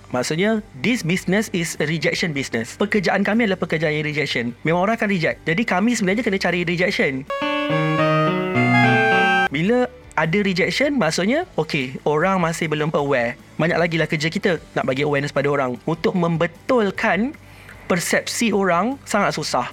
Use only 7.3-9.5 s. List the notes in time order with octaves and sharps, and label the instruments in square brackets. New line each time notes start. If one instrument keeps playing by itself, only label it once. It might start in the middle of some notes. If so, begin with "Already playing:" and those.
Already playing: [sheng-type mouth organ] C#5
[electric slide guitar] D4
[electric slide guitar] D#3 [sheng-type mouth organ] C#5
[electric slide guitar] D#3 [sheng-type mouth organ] D#5
[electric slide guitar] F#3
[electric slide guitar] B2 [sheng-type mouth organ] F5
[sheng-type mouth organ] G#5
[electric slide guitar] A3 [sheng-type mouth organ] G5
[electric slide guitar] F#3